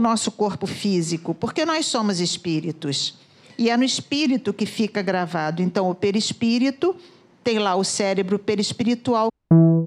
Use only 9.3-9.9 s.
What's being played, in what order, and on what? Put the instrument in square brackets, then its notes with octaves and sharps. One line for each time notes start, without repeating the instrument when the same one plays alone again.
[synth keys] E3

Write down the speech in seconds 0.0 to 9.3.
nosso corpo físico, porque nós somos espíritos. E é no espírito que fica gravado. Então, o perispírito tem lá o cérebro perispiritual